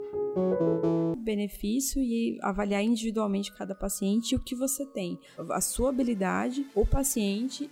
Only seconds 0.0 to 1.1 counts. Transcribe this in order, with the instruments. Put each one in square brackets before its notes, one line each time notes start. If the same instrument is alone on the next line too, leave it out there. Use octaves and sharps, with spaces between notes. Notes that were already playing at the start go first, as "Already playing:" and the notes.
Already playing: [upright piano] G#4
G#4
[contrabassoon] F#3 [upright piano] C#5
[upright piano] B4
[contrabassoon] E3
[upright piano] A4
[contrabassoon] E3 [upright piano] A4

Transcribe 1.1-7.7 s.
benefício e avaliar individualmente cada paciente o que você tem, a sua habilidade, o paciente